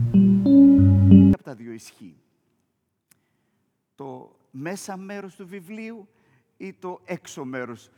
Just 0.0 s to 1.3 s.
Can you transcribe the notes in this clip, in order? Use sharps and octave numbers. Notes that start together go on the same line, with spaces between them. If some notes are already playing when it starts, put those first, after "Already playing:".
Already playing: A#2
G3
C#4
G2
G3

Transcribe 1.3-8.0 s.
από τα δύο ισχύει; Το μέσα μέρος του βιβλίου ή το έξω μέρος